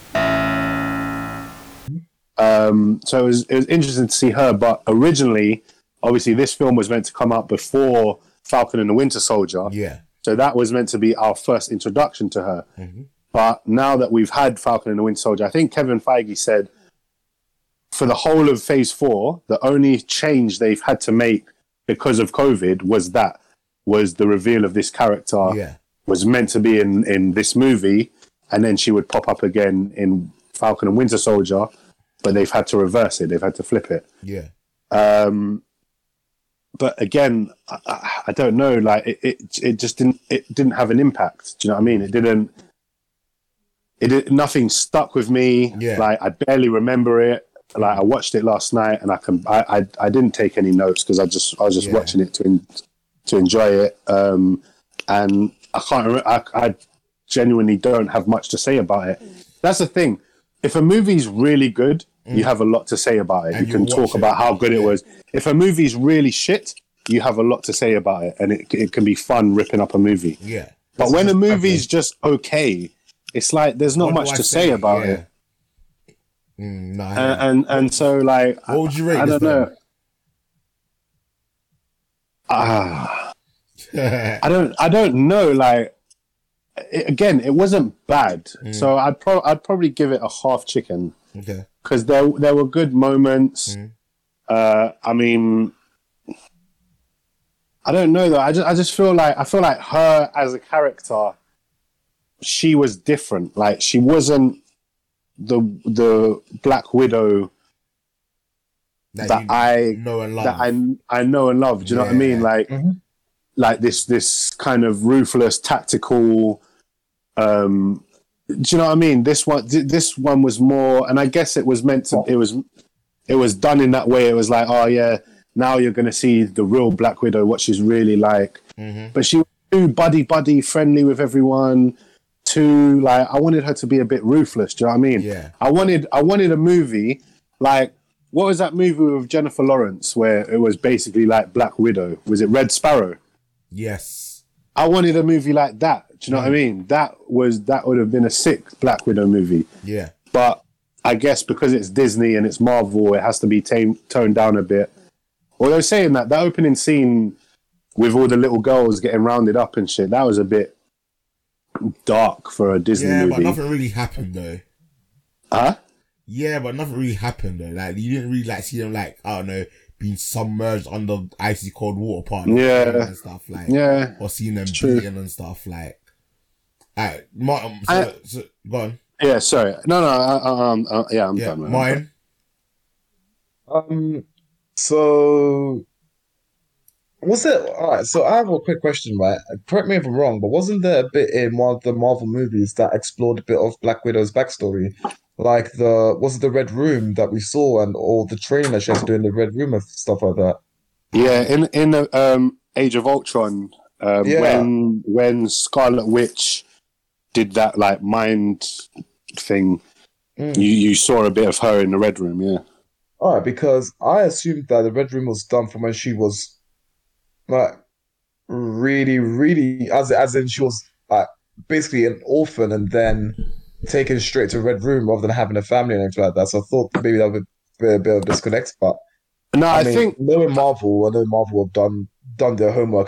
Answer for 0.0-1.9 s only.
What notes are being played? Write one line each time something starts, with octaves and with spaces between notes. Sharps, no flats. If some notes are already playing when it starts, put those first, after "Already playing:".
A1 C#4 E5